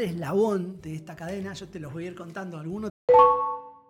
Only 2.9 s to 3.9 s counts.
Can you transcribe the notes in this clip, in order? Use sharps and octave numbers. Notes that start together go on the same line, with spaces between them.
B4
A5
C#6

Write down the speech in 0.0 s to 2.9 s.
eslabón de esta cadena, yo te los voy a ir contando, algunos